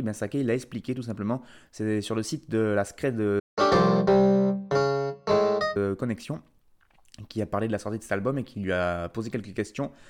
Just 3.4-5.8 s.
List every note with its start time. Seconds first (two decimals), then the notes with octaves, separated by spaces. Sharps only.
3.58 A3 C#4 D4 G4
3.72 C2 A2 F3 C5 D5 C#6
4.08 C3 G3
4.71 C#3 C#4
5.27 A2 G#3 A3
5.61 D#5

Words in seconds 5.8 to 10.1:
Connexion qui a parlé de la sortie de cet album et qui lui a posé quelques questions.